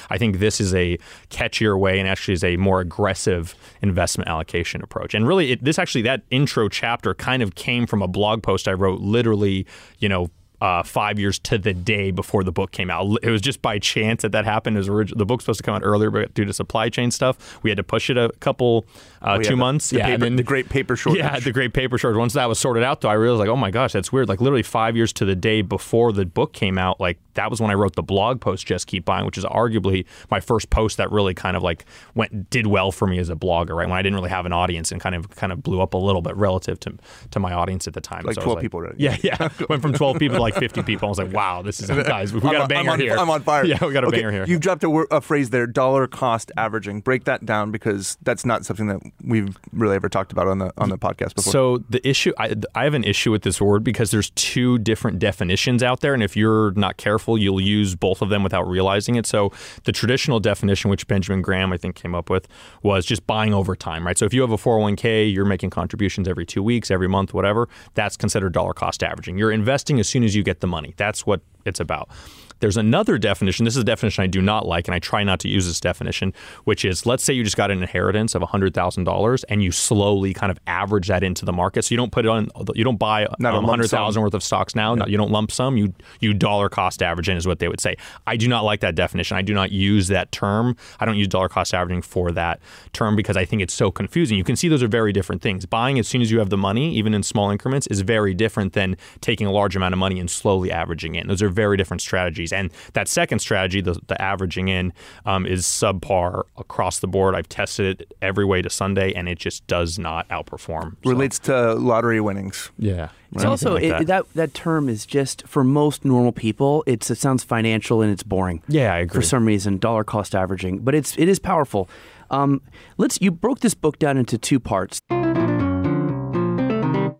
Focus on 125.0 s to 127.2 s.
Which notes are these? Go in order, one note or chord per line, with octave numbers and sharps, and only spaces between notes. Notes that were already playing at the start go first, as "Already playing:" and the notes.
C2 F4
E4
A#2 F3 E4
D4
F#2 C#4
D3 F3
C2
A#2 F3
C2 C4
A3
C3 D#3
G3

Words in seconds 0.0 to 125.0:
I think this is a catchier way and actually is a more aggressive investment allocation approach. And really, it, this actually, that intro chapter kind of came from a blog post I wrote literally, you know, uh, five years to the day before the book came out. It was just by chance that that happened. It was orig- the book's supposed to come out earlier, but due to supply chain stuff, we had to push it a couple, uh, two the- months. the yeah, paper- and then the great paper shortage. Yeah, the great paper shortage. Once that was sorted out, though, I realized like, oh my gosh, that's weird. Like literally five years to the day before the book came out, like that was when I wrote the blog post "Just Keep Buying," which is arguably my first post that really kind of like went did well for me as a blogger. Right when I didn't really have an audience and kind of kind of blew up a little bit relative to to my audience at the time. Like I was 12 people. Yeah, yeah. Went from twelve people to like fifty people. I was like, wow, this is guys. We got a I'm banger on, here. I'm on fire. Yeah, we got a Okay, banger here. You've dropped a, wor- a phrase there, dollar cost averaging. Break that down because that's not something that we've really ever talked about on the on the podcast before. So the issue, I, I have an issue with this word because there's two different definitions out there, and if you're not careful, you'll use both of them without realizing it. So the traditional definition, which Benjamin Graham I think came up with, was just buying over time, right? So if you have a 401k, you're making contributions every two weeks, every month, whatever. That's considered dollar cost averaging. You're investing as soon as you get the money. That's what it's about. There's another definition. This is a definition I do not like, and I try not to use this definition, which is let's say you just got an inheritance of $100,000 and you slowly kind of average that into the market. So you don't put it on, you don't buy Not um, 100,000 sum. worth of stocks now. No, you don't lump sum. You you dollar cost average in is what they would say. I do not like that definition. I do not use that term. I don't use dollar cost averaging for that term because I think it's so confusing. You can see those are very different things. Buying as soon as you have the money, even in small increments, is very different than taking a large amount of money and slowly averaging in. Those are very different strategies. And that second strategy, the, the averaging in, um, is subpar across the board. I've tested it every way to Sunday, and it just does not outperform. So, relates to lottery winnings. yeah. It's Anything also like it, that. that. that term is just for most normal people. It's it sounds financial and it's boring. Yeah, I agree. For some reason, dollar cost averaging, but it's it is powerful. Um, let's you broke this book down into two parts.